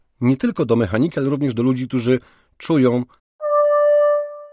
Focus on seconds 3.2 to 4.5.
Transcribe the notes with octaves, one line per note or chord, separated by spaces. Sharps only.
D5